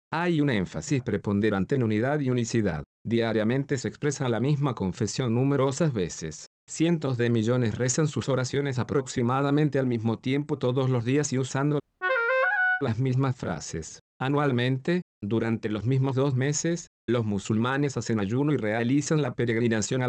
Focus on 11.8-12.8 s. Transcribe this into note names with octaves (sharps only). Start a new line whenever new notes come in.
F#4
C5
A#4
C5
F#5
G#5
F#5